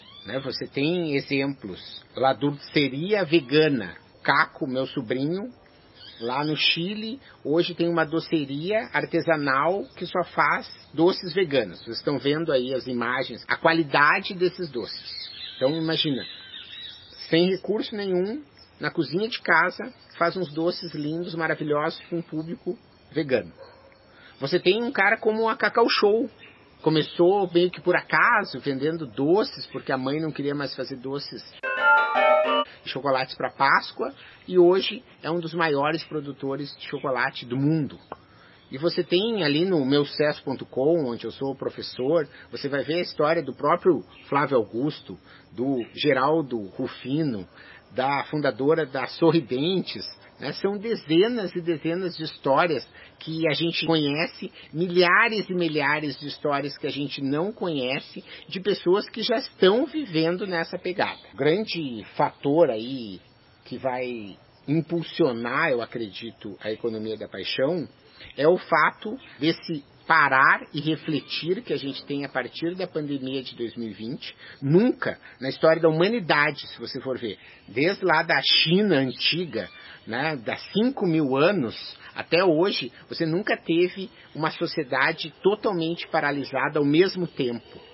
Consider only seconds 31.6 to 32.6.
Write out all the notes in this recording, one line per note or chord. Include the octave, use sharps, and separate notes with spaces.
C5 F#6
D4 A4 F6
A#4 D6 E6
A4 D5 D#5 G5
D#5
C4 A#4 C5 D5